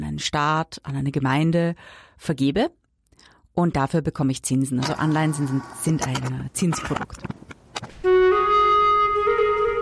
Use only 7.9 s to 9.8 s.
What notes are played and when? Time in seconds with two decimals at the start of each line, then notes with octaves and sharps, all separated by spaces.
8.04 F#4
8.32 G#4
9.15 G#4
9.27 A#4
9.38 G#4
9.57 G#4
9.65 A#4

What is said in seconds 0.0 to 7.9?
einen Staat, an eine Gemeinde vergebe. Und dafür bekomme ich Zinsen. Also Anleihen sind, sind ein Zinsprodukt.